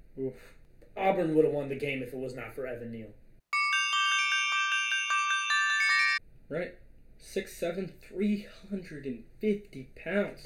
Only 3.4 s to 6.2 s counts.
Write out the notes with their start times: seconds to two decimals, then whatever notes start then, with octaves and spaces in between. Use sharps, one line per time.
3.53 D6 C#7
3.73 G6 F7
3.93 D6 G7
4.06 F7
4.12 G6
4.19 D7
4.32 G6 F7
4.52 D6
4.72 G6 F7
4.91 G6 F7
5.10 D6 G6
5.30 G6
5.50 D6 A6
5.70 G6 A6
5.80 C#7
5.89 D6 A#6
5.99 D7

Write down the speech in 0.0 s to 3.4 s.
Oof. Auburn would have won the game if it was not for Evan Neal.